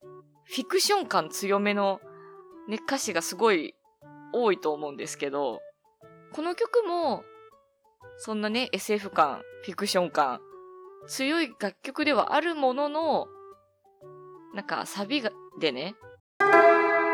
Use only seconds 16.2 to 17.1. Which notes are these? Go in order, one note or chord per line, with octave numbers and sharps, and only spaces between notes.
G4
G#4
E4